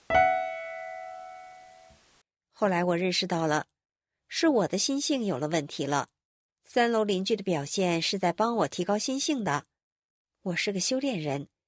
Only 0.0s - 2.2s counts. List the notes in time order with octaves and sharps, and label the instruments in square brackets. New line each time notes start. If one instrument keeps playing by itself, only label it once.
[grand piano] E5 F#5